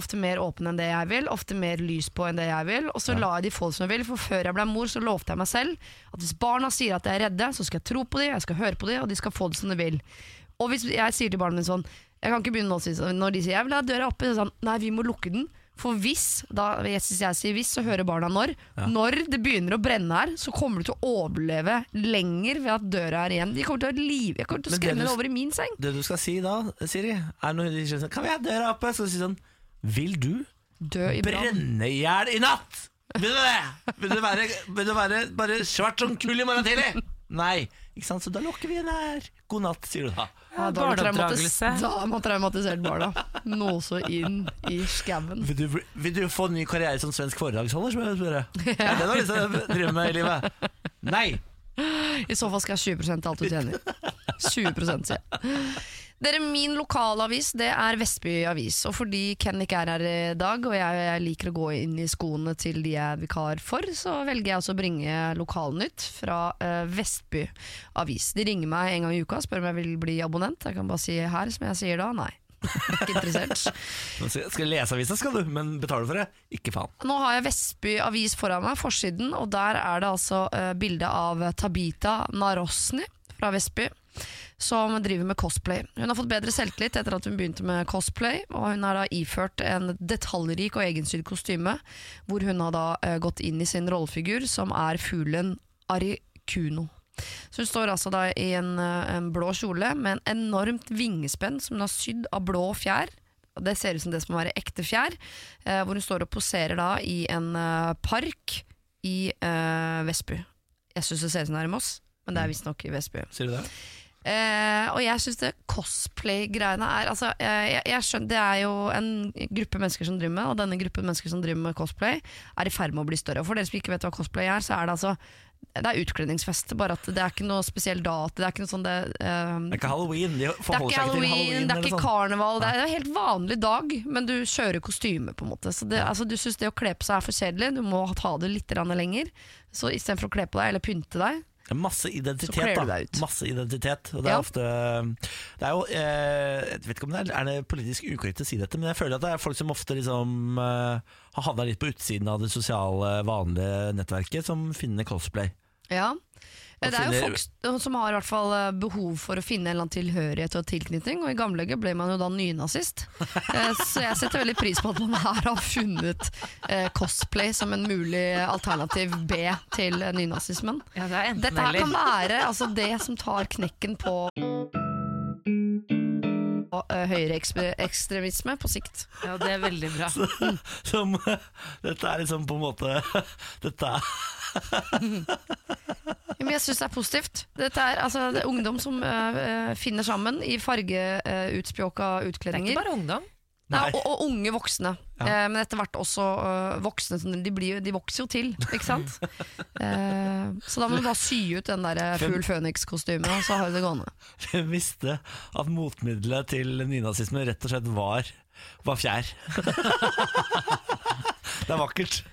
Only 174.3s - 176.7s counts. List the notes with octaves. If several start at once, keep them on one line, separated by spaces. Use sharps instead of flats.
D3 B3
C#2 F#2 E3 E5
G#3
D#3 A3 D4
E3 G#3 D4 A#4 D5 E5